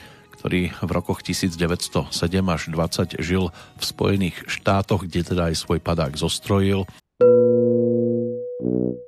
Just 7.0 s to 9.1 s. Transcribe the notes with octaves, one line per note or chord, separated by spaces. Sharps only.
A#2 B4
B1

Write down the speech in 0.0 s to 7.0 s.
ktorý v rokoch 1907 až 20 žil v Spojených štátoch, kde teda aj svoj padák zostrojil,